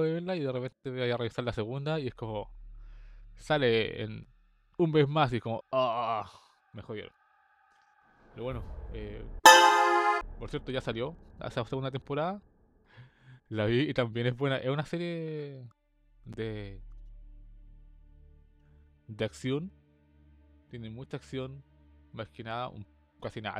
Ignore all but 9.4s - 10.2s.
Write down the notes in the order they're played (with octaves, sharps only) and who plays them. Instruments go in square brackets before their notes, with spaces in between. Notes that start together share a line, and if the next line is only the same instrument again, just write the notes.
[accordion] F4 G#4 [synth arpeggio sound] C5 B5 D#6 [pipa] A5